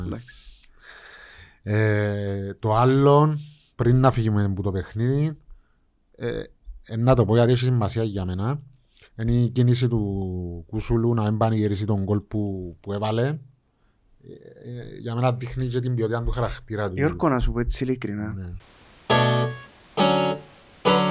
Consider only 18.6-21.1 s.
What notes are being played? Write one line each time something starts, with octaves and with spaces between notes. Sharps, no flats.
B2 A3 D4 C#5
D3 F#3 C#4
D3 F#3 C#4 B4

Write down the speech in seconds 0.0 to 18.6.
Ναι. Εντάξει. Ε, το άλλο, πριν να φύγουμε από το παιχνίδι, ε, ε, να το πω γιατί έχει σημασία για μένα. Είναι η κίνηση του Κουσούλου να μην πανηγυρίσει τον κόλ που, που έβαλε. Ε, ε, για μένα δείχνει και την ποιότητα του χαρακτήρα του. Γιώργο να σου πω έτσι ειλικρινά. Ναι.